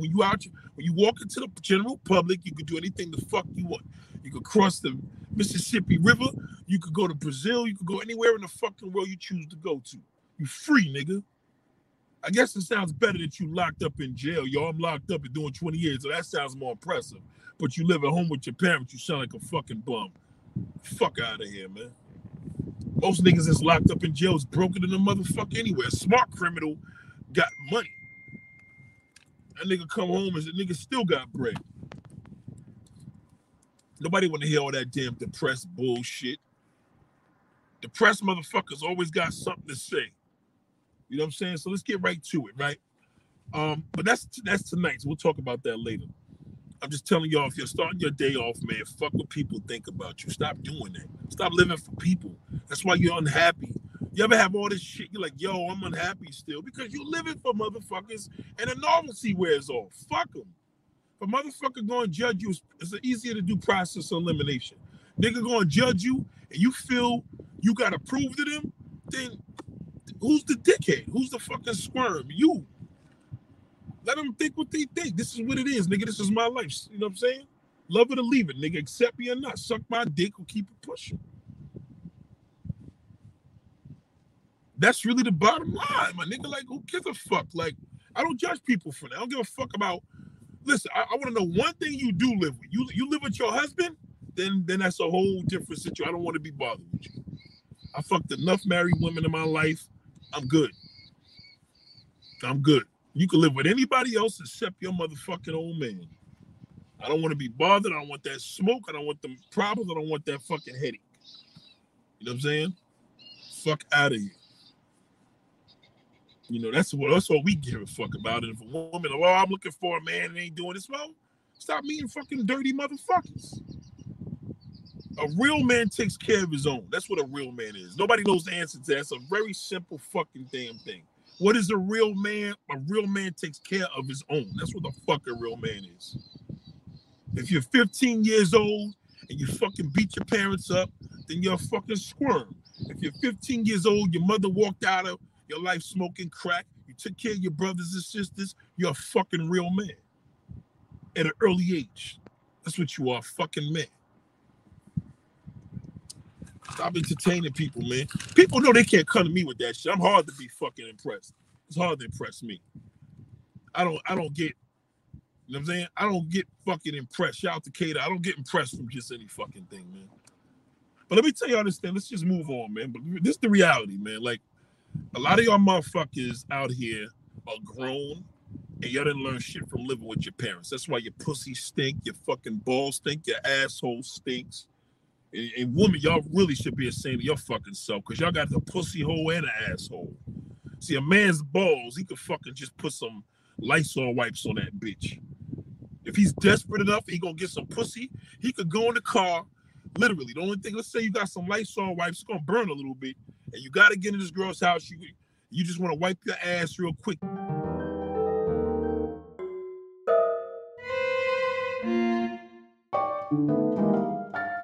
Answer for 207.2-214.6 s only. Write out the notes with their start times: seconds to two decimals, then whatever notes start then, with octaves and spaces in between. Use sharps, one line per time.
207.22 G3
207.36 G5
207.48 D#3
207.63 E2
207.79 G6
208.01 G5
208.15 A4
208.26 D#5
208.47 D#2
208.64 C4
208.83 G6
209.39 F#4
210.07 A#4 C5 D#5 E5 D#6
210.82 B4 C5
211.81 A#3 F4
212.93 D5 G5 C#6
213.31 D3
213.48 D#3 A3 B3
213.76 D#3 E3 G3 G#3 A#3 D#4
213.93 F5
214.34 F5 F6 A6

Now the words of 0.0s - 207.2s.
When you out, when you walk into the general public, you can do anything the fuck you want. You could cross the Mississippi River. You could go to Brazil. You could go anywhere in the fucking world you choose to go to. You free, nigga. I guess it sounds better that you locked up in jail. Yo, I'm locked up and doing 20 years, so that sounds more impressive. But you live at home with your parents, you sound like a fucking bum. Fuck out of here, man. Most niggas that's locked up in jail is broken in the motherfucker anywhere. Smart criminal got money. That nigga come home and the nigga still got bread. Nobody want to hear all that damn depressed bullshit. Depressed motherfuckers always got something to say. You know what I'm saying? So let's get right to it, right? Um, but that's that's tonight. So we'll talk about that later. I'm just telling y'all, if you're starting your day off, man, fuck what people think about you. Stop doing that. Stop living for people. That's why you're unhappy. You ever have all this shit? You're like, yo, I'm unhappy still because you're living for motherfuckers and the novelty wears off. Fuck them. If a motherfucker going to judge you, it's easier to do process elimination. Nigga going to judge you and you feel you got to prove to them, then who's the dickhead? Who's the fucking squirm? You. Let them think what they think. This is what it is, nigga. This is my life. You know what I'm saying? Love it or leave it, nigga. Accept me or not. Suck my dick or keep it pushing. That's really the bottom line, my nigga. Like, who gives a fuck? Like, I don't judge people for that. I don't give a fuck about. Listen, I, I want to know one thing you do live with. You you live with your husband, then then that's a whole different situation. I don't want to be bothered with you. I fucked enough married women in my life. I'm good. I'm good. You can live with anybody else except your motherfucking old man. I don't want to be bothered. I don't want that smoke. I don't want them problems. I don't want that fucking headache. You know what I'm saying? Fuck out of here. You know, that's what that's what we give a fuck about. And if a woman, well, I'm looking for a man and ain't doing this, well, stop meeting fucking dirty motherfuckers. A real man takes care of his own. That's what a real man is. Nobody knows the answer to that. It's a very simple fucking damn thing. What is a real man? A real man takes care of his own. That's what the fuck a real man is. If you're 15 years old and you fucking beat your parents up, then you're a fucking squirm. If you're 15 years old, your mother walked out of your life smoking crack, you took care of your brothers and sisters, you're a fucking real man at an early age. That's what you are, fucking man. Stop entertaining people, man. People know they can't come to me with that shit. I'm hard to be fucking impressed. It's hard to impress me. I don't I don't get you know what I'm saying? I don't get fucking impressed. Shout out to Kata. I don't get impressed from just any fucking thing, man. But let me tell y'all this thing. Let's just move on, man. But this is the reality, man. Like a lot of y'all motherfuckers out here are grown and y'all didn't learn shit from living with your parents. That's why your pussy stink, your fucking balls stink, your asshole stinks. And, and y'all really should be ashamed of your fucking self because y'all got the pussy hole and an asshole. See, a man's balls, he could fucking just put some Lysol wipes on that bitch. If he's desperate enough, he gonna get some pussy. He could go in the car, literally. The only thing, let's say you got some Lysol wipes, it's gonna burn a little bit, and you gotta get in this girl's house. You you just want to wipe your ass real quick.